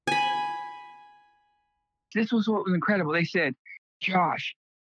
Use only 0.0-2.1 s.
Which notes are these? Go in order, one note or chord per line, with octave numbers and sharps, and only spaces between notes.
G#5 B5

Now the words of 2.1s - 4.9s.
this was what was incredible. They said, Josh,